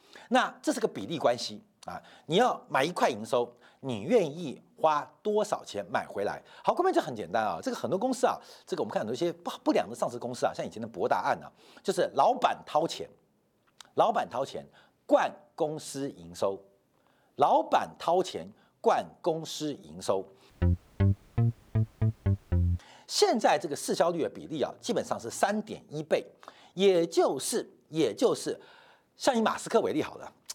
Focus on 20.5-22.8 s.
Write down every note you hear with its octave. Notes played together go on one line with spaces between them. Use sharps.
F2
G2
A#2
A2
A2
G2
F2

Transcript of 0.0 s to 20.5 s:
那这是个比例关系啊！你要买一块营收，你愿意花多少钱买回来？好，根本就很简单啊！这个很多公司啊，这个我们看很多一些不不良的上市公司啊，像以前的博达案呢，就是老板掏钱，老板掏钱灌公司营收。老板掏钱灌公司营收，